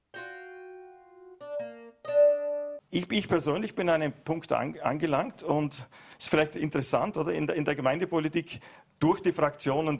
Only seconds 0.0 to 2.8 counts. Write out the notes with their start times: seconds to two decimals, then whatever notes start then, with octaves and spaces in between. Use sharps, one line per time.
0.14 F4 F#4 G5
1.41 D4
1.59 A#3
2.05 D4 D#5